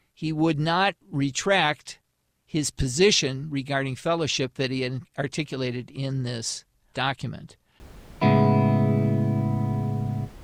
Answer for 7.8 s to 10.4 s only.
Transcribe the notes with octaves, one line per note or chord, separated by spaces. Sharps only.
A2 C#3 G#3 B3 E4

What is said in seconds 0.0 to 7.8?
he would not retract his position regarding fellowship that he had articulated in this document.